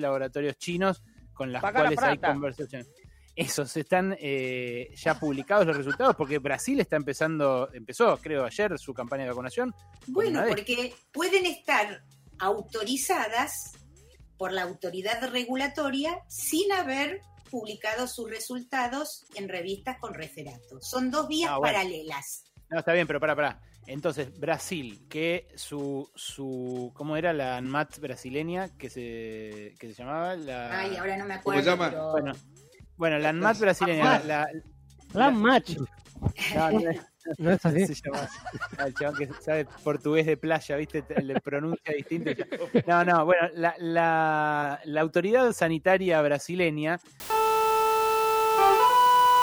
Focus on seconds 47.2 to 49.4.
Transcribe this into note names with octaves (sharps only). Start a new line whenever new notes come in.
A4
G4
A4
B4
B4